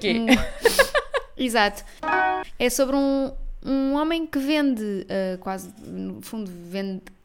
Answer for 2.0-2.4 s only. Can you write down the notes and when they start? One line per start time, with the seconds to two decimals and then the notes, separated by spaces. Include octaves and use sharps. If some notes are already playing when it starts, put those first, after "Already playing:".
2.03 D#4
2.07 G#5
2.12 F#4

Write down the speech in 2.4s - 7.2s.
É sobre um, um homem que vende, ah, quase, no fundo, vende